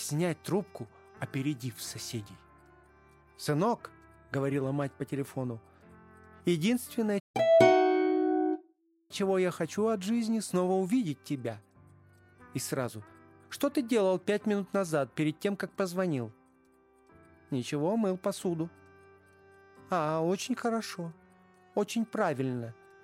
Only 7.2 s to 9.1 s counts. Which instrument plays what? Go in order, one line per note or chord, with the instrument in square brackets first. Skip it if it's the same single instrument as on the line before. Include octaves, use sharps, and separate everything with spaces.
[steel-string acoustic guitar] E5 G5
D#4 F#4 F#5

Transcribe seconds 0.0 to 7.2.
снять трубку, опередив соседей. «Сынок»,— говорила мать по телефону,— «единственное,